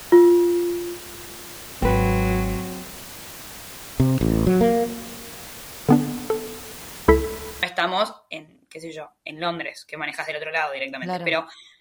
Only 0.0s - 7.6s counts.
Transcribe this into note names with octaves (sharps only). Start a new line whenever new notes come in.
F4
G#1 F#3 C4 B4
C3
A1
F#3
A#3
D3 B3 D4
A4
C#2 E4 A4 B6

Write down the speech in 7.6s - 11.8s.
estamos en, qué sé yo, en Londres, que manejas del otro lado directamente. Claro. Pero,